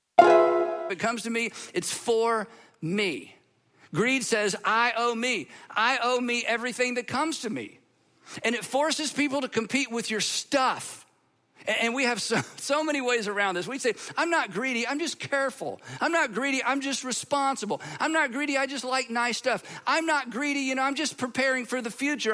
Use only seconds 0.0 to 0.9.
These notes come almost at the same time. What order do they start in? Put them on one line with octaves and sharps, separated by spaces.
F5 F4 G#4 B4 E5